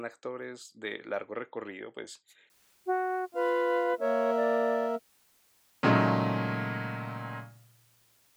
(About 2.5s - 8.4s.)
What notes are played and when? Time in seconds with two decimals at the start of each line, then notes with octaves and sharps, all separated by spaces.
2.86 F#4
3.35 F4 B4 F5
4.00 A#3 A#4 C#5 E5
4.37 D5
5.83 A#2 C#3 F#3 G#3 A3 D#4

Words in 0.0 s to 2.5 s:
actores de largo recorrido, pues